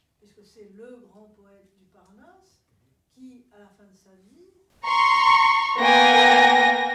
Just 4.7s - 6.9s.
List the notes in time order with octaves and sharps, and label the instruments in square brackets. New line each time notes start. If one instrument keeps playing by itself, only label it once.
[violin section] A#5 C6 C#6
[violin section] A#3 G5 G#5 [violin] B3 A#6